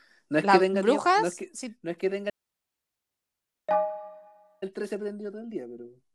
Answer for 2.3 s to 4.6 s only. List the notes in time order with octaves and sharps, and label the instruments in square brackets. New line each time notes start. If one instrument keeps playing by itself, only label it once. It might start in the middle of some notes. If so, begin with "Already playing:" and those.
[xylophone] D#5 G#5 D6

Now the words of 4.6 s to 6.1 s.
el 13 prendido todo el día, pero